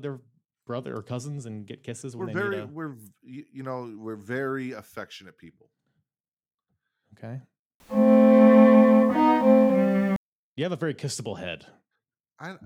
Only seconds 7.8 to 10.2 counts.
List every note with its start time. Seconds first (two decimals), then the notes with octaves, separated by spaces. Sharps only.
7.94 A3 C4
9.13 B3 D#4
9.43 A3 C4
9.73 G3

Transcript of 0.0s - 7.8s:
their brother or cousins and get kisses we're very a, we're you know we're very affectionate people okay?